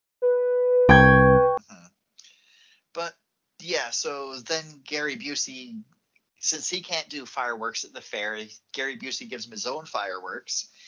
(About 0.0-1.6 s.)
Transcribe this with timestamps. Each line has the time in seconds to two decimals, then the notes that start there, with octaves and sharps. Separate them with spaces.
0.22 B4
0.89 C2 G5 C#6 G#6